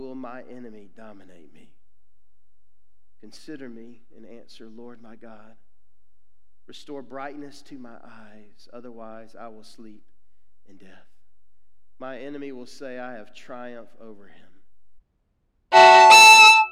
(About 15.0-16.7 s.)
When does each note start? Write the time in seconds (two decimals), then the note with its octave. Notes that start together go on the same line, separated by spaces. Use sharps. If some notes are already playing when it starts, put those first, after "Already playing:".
15.73 F#4 E5 A5
16.11 E6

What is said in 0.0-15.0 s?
will my enemy dominate me? Consider me and answer, Lord my God. Restore brightness to my eyes, otherwise I will sleep in death. My enemy will say, I have triumphed over him,